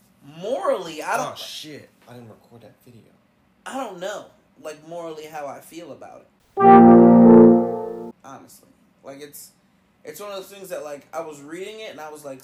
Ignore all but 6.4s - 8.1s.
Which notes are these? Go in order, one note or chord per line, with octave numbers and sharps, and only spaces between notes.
A#2 F3 A#3 G4
A4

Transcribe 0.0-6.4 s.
Morally, I don't. oh shit! I didn't record that video. I don't know, like morally how I feel about it.